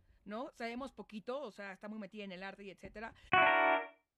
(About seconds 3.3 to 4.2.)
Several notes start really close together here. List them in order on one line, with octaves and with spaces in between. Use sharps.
F#4 E4 D4 A#4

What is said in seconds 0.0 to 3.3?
¿no? Sabemos poquito, o sea, está muy metida en el arte y etcétera,